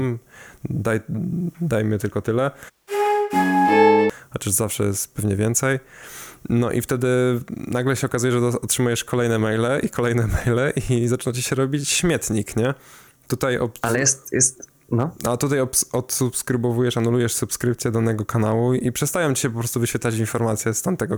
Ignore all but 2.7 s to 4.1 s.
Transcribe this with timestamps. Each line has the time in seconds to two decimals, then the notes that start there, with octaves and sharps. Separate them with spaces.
2.90 G#4
3.32 F#2 G#5
3.67 G#2 A4